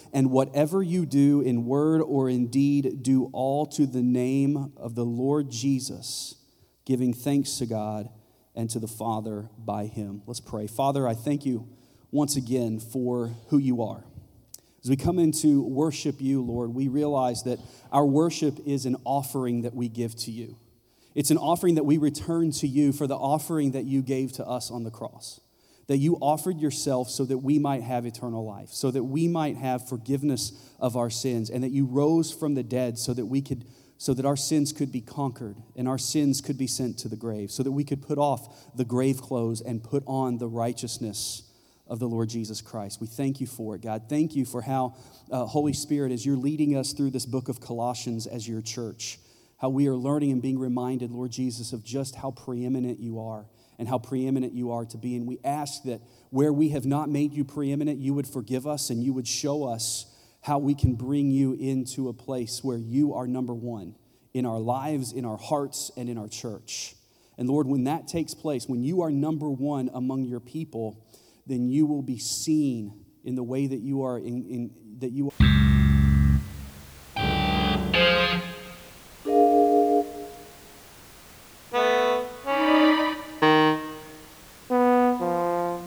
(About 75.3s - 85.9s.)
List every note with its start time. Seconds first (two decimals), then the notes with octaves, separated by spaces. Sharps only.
75.40 C#2 F#2 A#2
77.17 C#2 F#2 D3 G#4 G5
77.94 F3 G#4 C5
79.25 D4 G#4 A#4 D#5 F5
81.74 A3 B3
82.46 C#4 D#4 D5 B5
83.42 D#3
84.71 B3
85.21 F3